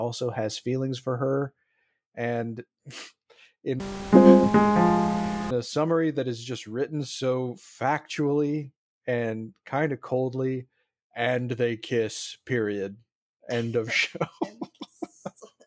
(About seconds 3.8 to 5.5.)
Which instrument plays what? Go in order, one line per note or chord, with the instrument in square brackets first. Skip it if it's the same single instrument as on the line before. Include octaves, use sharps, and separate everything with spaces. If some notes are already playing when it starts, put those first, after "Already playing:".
Already playing: [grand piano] G3
[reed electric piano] G3 C4 F4 C5 [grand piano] G#3
[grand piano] G#3
F3